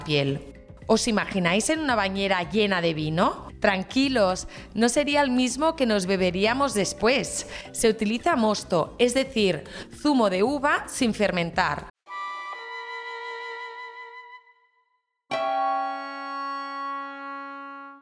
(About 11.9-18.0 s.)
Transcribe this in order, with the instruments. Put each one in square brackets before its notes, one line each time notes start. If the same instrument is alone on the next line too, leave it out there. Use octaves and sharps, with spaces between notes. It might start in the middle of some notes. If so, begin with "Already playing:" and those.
[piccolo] B5 [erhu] D6
[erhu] A#4
[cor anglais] C#4 [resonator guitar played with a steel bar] E5 G5 [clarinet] C#6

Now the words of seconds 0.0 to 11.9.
piel. ¿Os imagináis en una bañera llena de vino? Tranquilos, no sería el mismo que nos beberíamos después. Se utiliza mosto, es decir, zumo de uva sin fermentar.